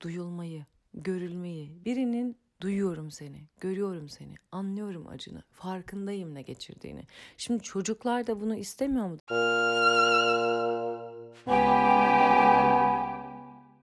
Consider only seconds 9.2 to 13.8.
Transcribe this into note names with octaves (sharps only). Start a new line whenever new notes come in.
A#2 F6
C#2 B3 G4 G#5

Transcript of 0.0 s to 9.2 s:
Duyulmayı, görülmeyi. Birinin Duyuyorum seni, görüyorum seni, anlıyorum acını, farkındayım ne geçirdiğini. Şimdi çocuklar da bunu istemiyor mu?